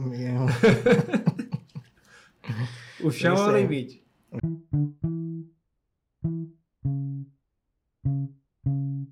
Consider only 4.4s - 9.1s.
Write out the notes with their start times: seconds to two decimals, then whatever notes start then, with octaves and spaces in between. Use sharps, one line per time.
4.43 E3
4.73 D3
5.04 E3
6.24 E3
6.85 C#3
8.05 C#3
8.66 C#3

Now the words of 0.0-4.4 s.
mesmo. O chão é o limite. o